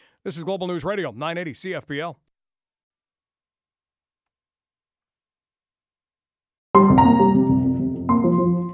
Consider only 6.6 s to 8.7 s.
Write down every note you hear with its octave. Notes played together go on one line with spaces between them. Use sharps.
G3 C6
C2
A#5
A#3
G3
C3
C2
F2
C3
F2
A#3 C6
F3
F3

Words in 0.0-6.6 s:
This is Global News Radio, 980 CFPL.